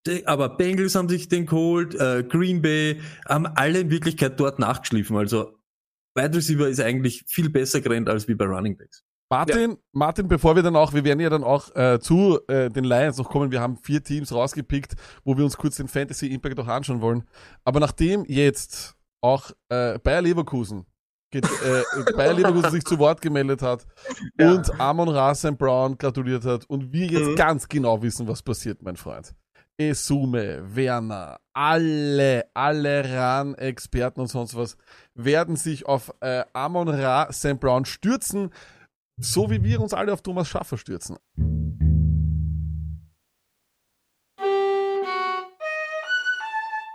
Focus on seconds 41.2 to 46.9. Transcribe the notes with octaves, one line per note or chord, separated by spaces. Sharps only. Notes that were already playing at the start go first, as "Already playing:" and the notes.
D#2 A2
D#2 G#2
G4
F#4
D#5
F#6
A5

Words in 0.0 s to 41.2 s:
aber Bengals haben sich den geholt, äh, Green Bay, haben alle in Wirklichkeit dort nachgeschliffen. Also Wide Receiver ist eigentlich viel besser gerannt als wie bei Running Backs. Martin, Martin, bevor wir dann auch, wir werden ja dann auch äh, zu äh, den Lions noch kommen. Wir haben vier Teams rausgepickt, wo wir uns kurz den Fantasy Impact auch anschauen wollen. Aber nachdem jetzt auch äh, Bayer Leverkusen geht, äh, Bayer Leverkusen sich zu Wort gemeldet hat und Amon Rasen Brown gratuliert hat und wir jetzt Mhm. ganz genau wissen, was passiert, mein Freund. Esume, Werner, alle, alle RAN-Experten und sonst was werden sich auf äh, Amon Ra St. Brown stürzen, so wie wir uns alle auf Thomas Schaffer stürzen.